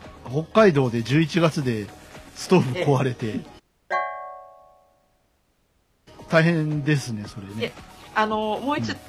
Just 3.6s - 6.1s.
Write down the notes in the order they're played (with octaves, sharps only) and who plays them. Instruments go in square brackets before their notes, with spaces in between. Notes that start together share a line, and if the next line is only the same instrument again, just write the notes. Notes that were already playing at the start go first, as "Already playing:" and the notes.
[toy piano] C#5 D5 E5 F#5 G#5 C#6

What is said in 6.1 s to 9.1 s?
大変ですね、それね。あの、もう一、